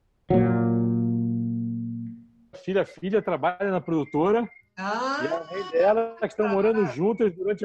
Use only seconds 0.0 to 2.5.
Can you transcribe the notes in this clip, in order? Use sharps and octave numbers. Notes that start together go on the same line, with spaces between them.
A#2 F#3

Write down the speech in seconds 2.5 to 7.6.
filha, a filha trabalha na produtora ah, e a mãe dela que estão morando juntas durante